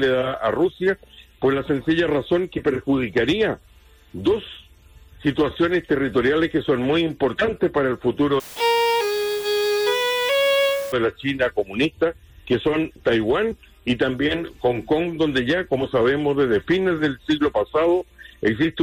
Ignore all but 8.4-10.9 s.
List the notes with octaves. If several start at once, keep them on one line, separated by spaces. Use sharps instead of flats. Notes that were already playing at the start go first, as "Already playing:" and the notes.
A#4
G#4
G#4
B4
C#5